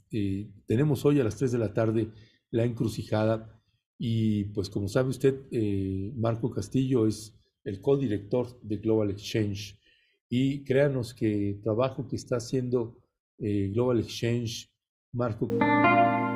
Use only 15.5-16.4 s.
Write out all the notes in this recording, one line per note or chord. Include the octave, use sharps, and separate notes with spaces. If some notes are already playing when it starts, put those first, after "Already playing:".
Already playing: A#2 G#3 C4 D#4 A#4
D4
F4